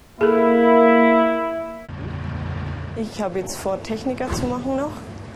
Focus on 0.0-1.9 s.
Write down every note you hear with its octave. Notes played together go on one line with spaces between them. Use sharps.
A#3 E4 G#4 A4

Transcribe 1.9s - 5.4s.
Ich habe jetzt vor, Techniker zu machen noch.